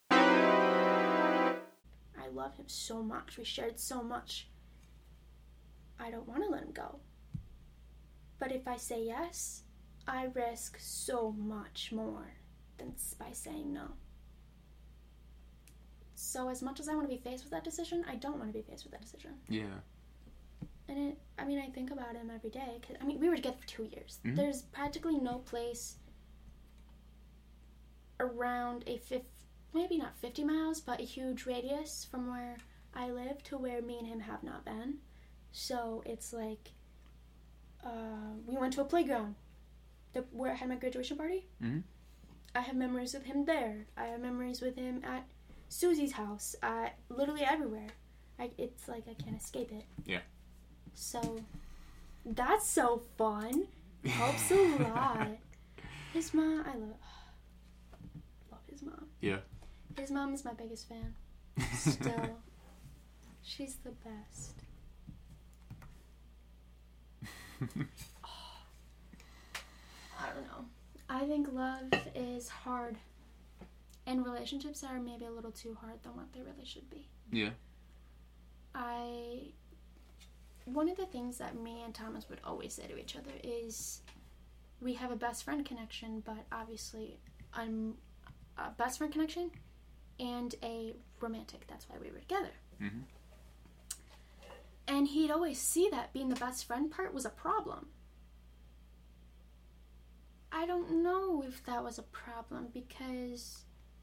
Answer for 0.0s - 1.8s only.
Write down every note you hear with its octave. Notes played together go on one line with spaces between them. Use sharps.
F#3 C4 D#4 E4 G4 B4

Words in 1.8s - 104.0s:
I love him so much. We shared so much. I don't want to let him go. But if I say yes, I risk so much more than by saying no. So as much as I want to be faced with that decision, I don't want to be faced with that decision. Yeah. And it, I mean, I think about him every day. Cause I mean, we were together for two years. Mhm. There's practically no place around a fifth, maybe not 50 miles, but a huge radius from where I live to where me and him have not been. So it's like, uh, we went to a playground, the, where I had my graduation party. Mhm. I have memories with him there. I have memories with him at Susie's house. Uh, literally everywhere. I, it's like I can't escape it. Yeah. So that's so fun. Helps a lot. His mom, I love, love his mom. Yeah. His mom is my biggest fan. Still, she's the best. I don't know. I think love is hard, and relationships are maybe a little too hard than what they really should be. yeah. I one of the things that me and Thomas would always say to each other is we have a best friend connection, but obviously I'm a best friend connection and a romantic. That's why we were together. Mhm. And he'd always see that being the best friend part was a problem. I don't know if that was a problem because,